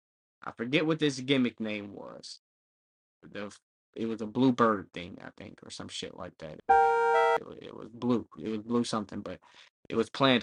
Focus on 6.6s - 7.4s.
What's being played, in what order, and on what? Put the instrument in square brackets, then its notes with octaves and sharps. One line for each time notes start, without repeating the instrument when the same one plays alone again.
[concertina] A#4 [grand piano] G5
[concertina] E5